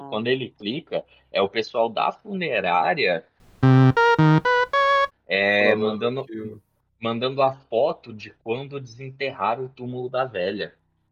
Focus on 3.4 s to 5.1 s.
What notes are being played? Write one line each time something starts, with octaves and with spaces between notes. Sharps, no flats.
C3
A#4
D#3
B4
C#5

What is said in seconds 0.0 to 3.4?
Quando ele clica, é o pessoal da funerária